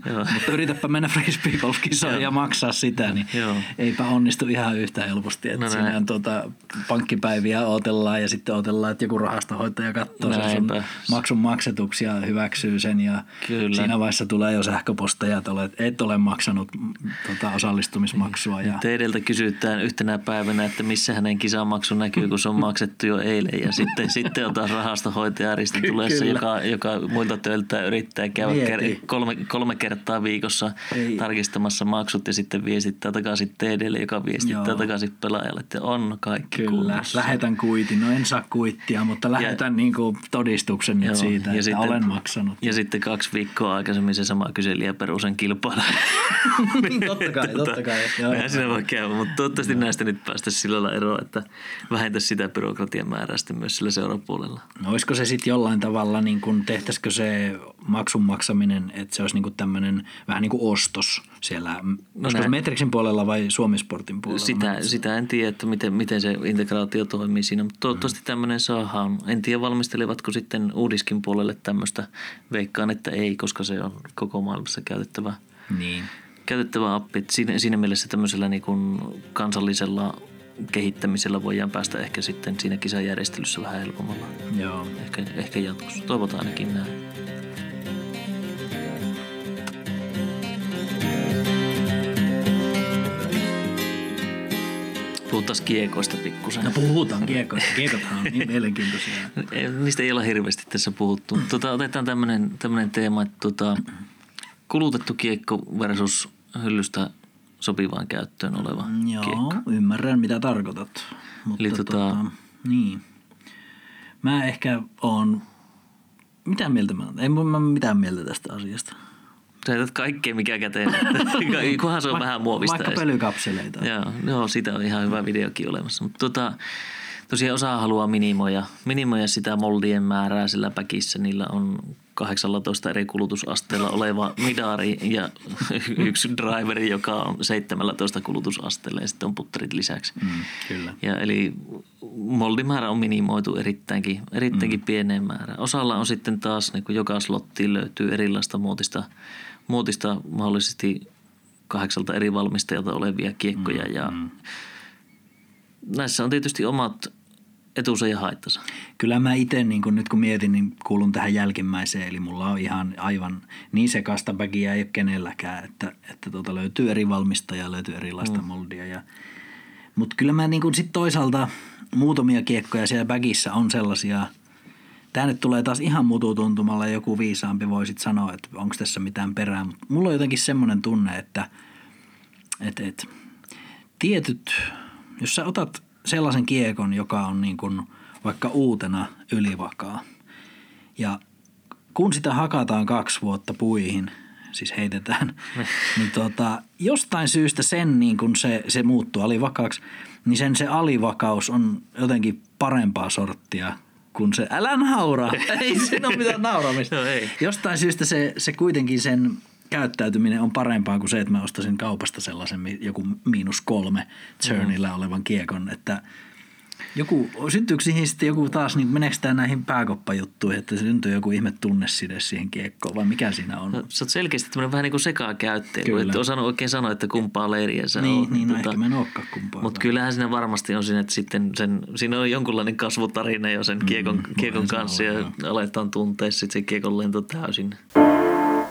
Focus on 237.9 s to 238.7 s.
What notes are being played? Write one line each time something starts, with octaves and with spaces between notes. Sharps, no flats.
F2 D3 A3 D4 D#4 F4